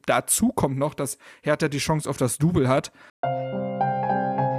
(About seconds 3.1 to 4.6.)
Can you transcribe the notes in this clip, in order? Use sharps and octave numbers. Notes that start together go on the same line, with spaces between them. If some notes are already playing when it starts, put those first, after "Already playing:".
C3 F5
G3 C4
C3 G5
G#5
G3 C4 G5
C3 G#5